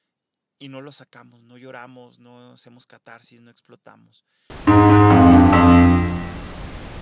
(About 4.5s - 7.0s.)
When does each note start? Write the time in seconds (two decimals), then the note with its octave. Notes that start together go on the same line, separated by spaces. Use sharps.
4.67 G#2
4.89 G#2
5.10 F2
5.31 G2
5.53 F2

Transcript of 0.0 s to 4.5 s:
y no lo sacamos, no lloramos, no hacemos catarsis, no explotamos.